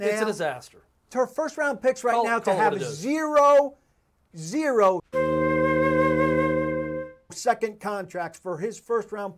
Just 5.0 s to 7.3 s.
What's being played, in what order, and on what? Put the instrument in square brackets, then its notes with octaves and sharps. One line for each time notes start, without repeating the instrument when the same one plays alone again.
[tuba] D#2 [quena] C5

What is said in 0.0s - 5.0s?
now. It's a disaster. To first round picks right Call- now to call it have what it is. zero, zero